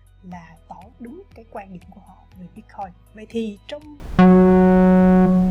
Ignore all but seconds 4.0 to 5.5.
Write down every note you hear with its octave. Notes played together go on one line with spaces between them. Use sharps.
F#3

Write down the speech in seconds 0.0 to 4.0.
là tỏ đúng cái quan điểm của họ về Bitcoin. Vậy thì trong